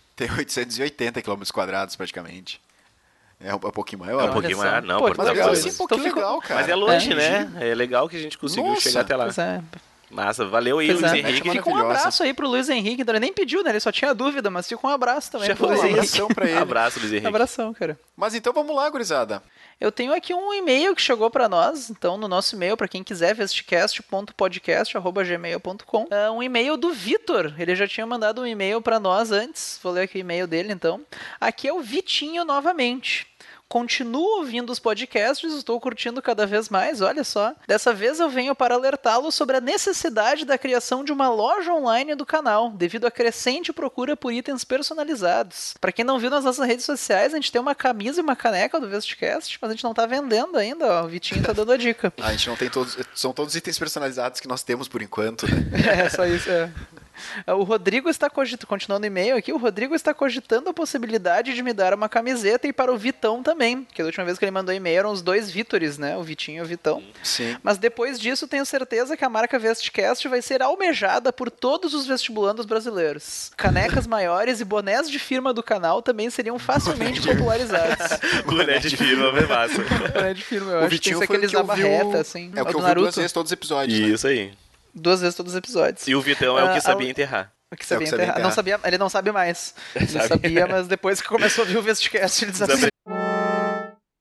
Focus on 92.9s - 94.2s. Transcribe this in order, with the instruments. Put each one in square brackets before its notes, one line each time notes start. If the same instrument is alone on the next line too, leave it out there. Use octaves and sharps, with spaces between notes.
[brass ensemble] F#3 G#3 G4 A4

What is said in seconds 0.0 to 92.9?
tem 880 quilômetros quadrados, praticamente. É um, é um pouquinho maior. É um Olha pouquinho maior, não, Pô, Porto Mas Folha. assim, pô, Então que ficou- legal, cara. Mas é longe, É. né? É legal que a gente conseguiu Nossa. chegar até lá. Pois é. Massa, valeu aí, Pois Luiz é. Henrique. Fica um abraço aí pro Luiz Henrique. Então ele nem pediu, né? Ele só tinha dúvida, mas fica um abraço também Já pro foi Luiz Um Henrique. abração pra ele. Abraço, Luiz Henrique. Abração, cara. Mas então vamos lá, gurizada. Eu tenho aqui um e-mail que chegou pra nós, então no nosso e-mail, pra quem quiser, vestcast.podcast@gmail.com. É um e-mail do Vitor. Ele já tinha mandado um e-mail pra nós antes. Vou ler aqui o e-mail dele, então. Aqui é o Vitinho novamente. Continuo ouvindo os podcasts, estou curtindo cada vez mais, olha só. Dessa vez eu venho para alertá-lo sobre a necessidade da criação de uma loja online do canal, devido à crescente procura por itens personalizados. Para quem não viu nas nossas redes sociais, a gente tem uma camisa e uma caneca do Vestcast, mas a gente não tá vendendo ainda, ó. O Vitinho tá dando a dica. A gente não tem todos. São todos itens personalizados que nós temos por enquanto, né? É, só isso, é. O Rodrigo está cogitando, continuando o e-mail aqui, o Rodrigo está cogitando a possibilidade de me dar uma camiseta e para o Vitão também, que da última vez que ele mandou e-mail eram os dois Vítores, né? O Vitinho e o Vitão. Sim. Mas depois disso, tenho certeza que a marca Vestcast vai ser almejada por todos os vestibulandos brasileiros. Canecas maiores e bonés de firma do canal também seriam facilmente popularizados. Boné de firma, bem massa. Boné de firma, eu O acho Vitinho que foi tem o que aqueles abarreta, assim. É o que eu vi Naruto. duas vezes todos os episódios. né? Isso aí. Duas vezes todos os episódios. E o Vitão é o Ah, que a- sabia enterrar. O que sabia É o que sabia enterrar. Não sabia, ele não sabe mais. Ele Sabe. sabia, mas depois que começou a ouvir o Vestcast, ele desaprendeu.